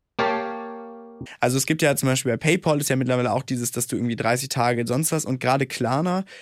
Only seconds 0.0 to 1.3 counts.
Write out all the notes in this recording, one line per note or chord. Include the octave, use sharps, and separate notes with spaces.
A#3 G4 C#5 F5 A5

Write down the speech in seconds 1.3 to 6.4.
Also es gibt ja zum Beispiel bei PayPal ist ja mittlerweile auch dieses, dass du irgendwie 30 Tage sonst was und gerade Klarna